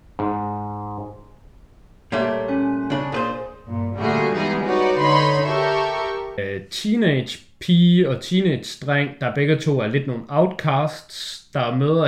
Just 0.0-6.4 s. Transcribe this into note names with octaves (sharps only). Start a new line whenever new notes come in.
G#2
A#2 G3 A3 C#5
C#4 G#5 F#6
C#3 D4
A#2 G#4 B4 C5
G2 A#2
A#2 D3 G3 A3 F#4 G#4
E3 G3 G#3 B3 D#4 G#4
D#4 F#4 B4 C#5 D5 F#5
D3 D#4 C#5 B5 C6
G4 A4 A#4 E5 C#6